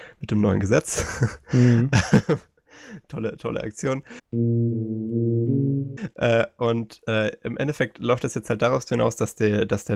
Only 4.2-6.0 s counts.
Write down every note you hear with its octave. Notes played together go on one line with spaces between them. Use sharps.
A#2
A2
A#2
C#3